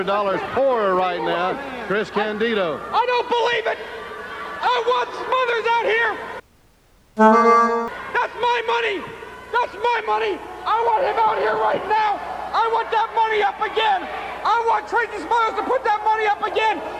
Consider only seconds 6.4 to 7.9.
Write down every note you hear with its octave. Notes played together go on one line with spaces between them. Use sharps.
A3
A#3
A#3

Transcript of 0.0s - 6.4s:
poorer right now, Chris Candido. I don't believe it. I want Smothers out here.